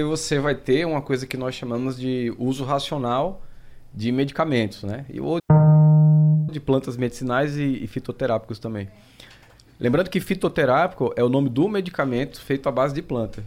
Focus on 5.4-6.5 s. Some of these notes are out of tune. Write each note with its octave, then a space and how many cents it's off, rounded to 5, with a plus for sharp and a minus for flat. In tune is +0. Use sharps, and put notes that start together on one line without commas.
D#3 -25